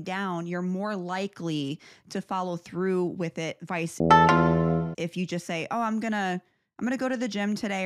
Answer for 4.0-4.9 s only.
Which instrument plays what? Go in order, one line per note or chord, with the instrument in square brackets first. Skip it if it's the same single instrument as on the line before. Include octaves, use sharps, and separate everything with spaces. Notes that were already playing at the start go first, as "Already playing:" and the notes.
Already playing: [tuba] E2
[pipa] A4
[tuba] E2 [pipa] F4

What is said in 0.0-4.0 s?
down, you're more likely to follow through with it. Vice